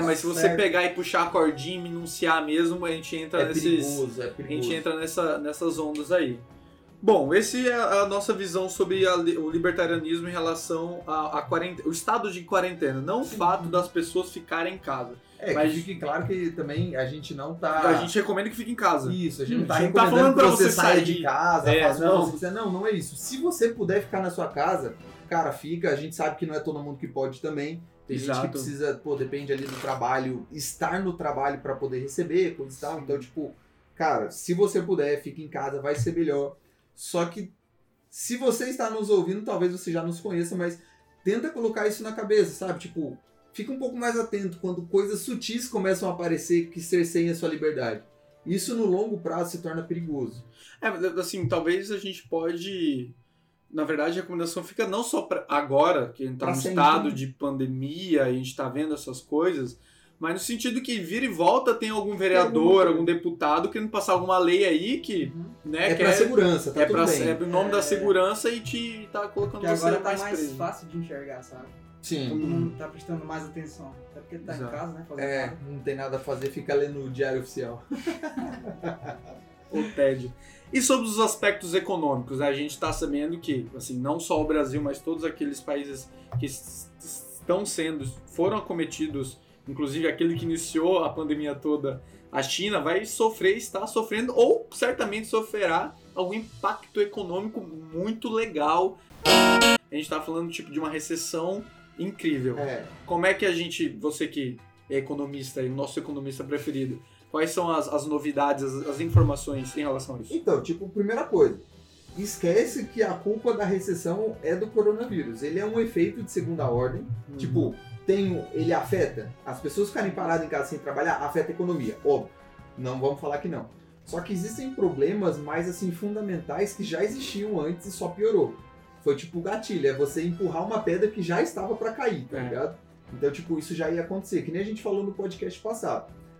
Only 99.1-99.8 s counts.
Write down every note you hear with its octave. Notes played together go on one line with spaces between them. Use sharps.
D#3 F#3 A#3 E4 A#4
A#3 C#4